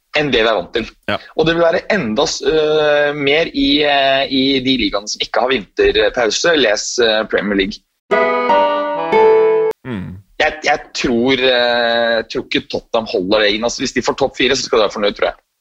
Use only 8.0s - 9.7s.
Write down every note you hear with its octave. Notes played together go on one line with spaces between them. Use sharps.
B3 G#4 E5
D4 A#5
E3
A4